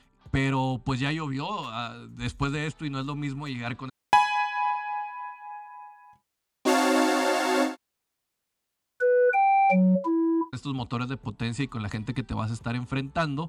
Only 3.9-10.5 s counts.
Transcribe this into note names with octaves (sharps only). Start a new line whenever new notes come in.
G#5 B5
C4 D#4 F#4 C#5 F5 A5
B4
G5
F#3
E4